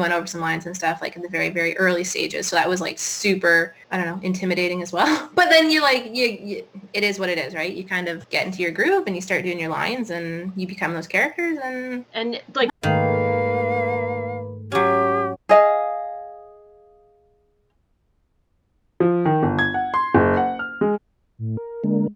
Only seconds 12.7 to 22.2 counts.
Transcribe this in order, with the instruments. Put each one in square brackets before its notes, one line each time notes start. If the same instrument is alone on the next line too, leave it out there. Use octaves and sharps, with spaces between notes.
[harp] G#2 A3 [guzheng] D#3 [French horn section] A#3 B4 [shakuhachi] F5
[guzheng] F#3 C#4 [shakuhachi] G4
[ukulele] G#4 D#5 F5
[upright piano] F3
D#3
G1
G#6
F#5
C6
F#1
F#5
F6
G#3
[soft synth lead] A2
A#4
[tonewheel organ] D3 A#3 [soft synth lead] G#3